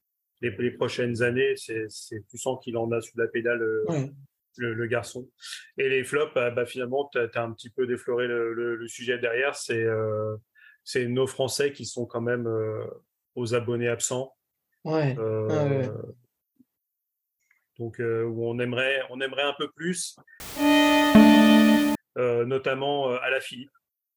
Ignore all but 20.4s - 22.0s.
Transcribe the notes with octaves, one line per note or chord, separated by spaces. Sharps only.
D4 D#5
A3 D4 D#5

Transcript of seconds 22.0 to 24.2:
euh, notamment euh, à la Philippe.